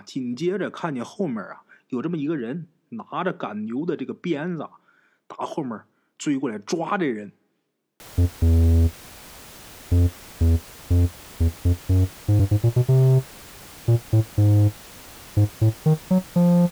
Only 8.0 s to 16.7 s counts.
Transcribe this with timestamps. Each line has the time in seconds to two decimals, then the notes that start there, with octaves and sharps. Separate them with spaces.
8.18 F2
8.42 E2
9.91 F2
10.41 E2
10.90 F2
11.40 E2
11.65 F2
11.89 F#2
12.28 G#2
12.39 G2
12.51 G#2
12.63 A#2
12.76 B2
12.88 C3
13.88 A#2
14.13 A2
14.38 G#2
15.37 G#2
15.61 A2
15.86 D#3
16.11 F#3
16.36 F3